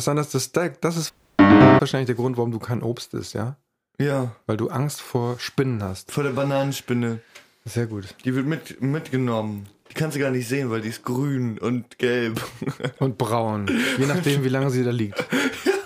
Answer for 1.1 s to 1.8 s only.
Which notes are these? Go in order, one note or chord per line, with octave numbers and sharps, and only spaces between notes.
G2
G#2
C3